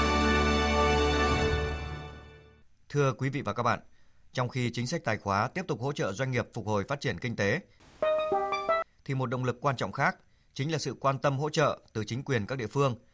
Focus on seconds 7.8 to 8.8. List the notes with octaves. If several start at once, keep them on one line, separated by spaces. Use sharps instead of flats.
D#5
D#6
G4
D6
E5